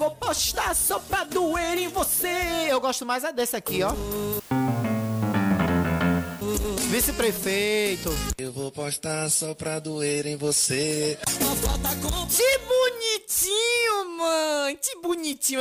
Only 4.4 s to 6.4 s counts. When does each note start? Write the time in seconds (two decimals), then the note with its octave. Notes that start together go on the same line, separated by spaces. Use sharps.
4.51 C3
4.68 A#2
4.84 A2
5.22 G#2
5.34 G2
5.51 F#2
5.59 E2
5.68 F2
5.84 E2
6.01 F2